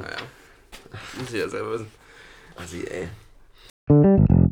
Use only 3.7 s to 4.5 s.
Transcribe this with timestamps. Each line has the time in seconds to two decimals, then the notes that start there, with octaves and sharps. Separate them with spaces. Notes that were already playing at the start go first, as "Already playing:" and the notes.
3.90 D3
4.04 G3
4.18 G#1
4.30 F1